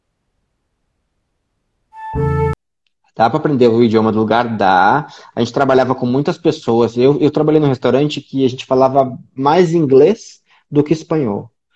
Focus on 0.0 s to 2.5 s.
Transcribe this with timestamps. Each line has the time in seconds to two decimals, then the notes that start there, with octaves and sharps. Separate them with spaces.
1.93 A5
2.15 E2 C#3 A4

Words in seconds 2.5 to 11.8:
Dá para aprender o idioma do lugar? Dá. A gente trabalhava com muitas pessoas. Eu, eu trabalhei num restaurante que a gente falava mais inglês do que espanhol.